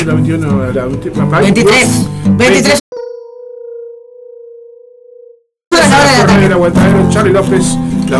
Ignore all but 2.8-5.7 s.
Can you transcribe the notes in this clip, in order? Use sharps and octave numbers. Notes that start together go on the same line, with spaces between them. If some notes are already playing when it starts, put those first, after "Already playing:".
A#4 B4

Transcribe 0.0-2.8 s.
de las 21 a la 20 23. 23